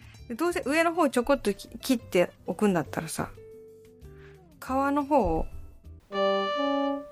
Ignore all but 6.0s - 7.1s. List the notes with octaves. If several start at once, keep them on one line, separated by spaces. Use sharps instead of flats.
G3 D5
C#4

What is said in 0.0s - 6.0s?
どうせ上の方ちょこっと切っておくんだったらさ、皮の方を、